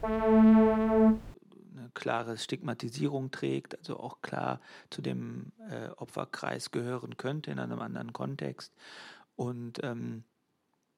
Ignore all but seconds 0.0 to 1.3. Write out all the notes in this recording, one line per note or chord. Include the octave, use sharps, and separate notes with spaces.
A3